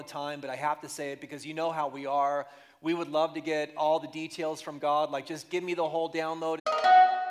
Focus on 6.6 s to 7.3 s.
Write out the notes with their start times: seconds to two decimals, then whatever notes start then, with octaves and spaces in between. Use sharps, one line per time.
6.66 D#5
6.72 A#4
6.78 D#5
6.84 F#4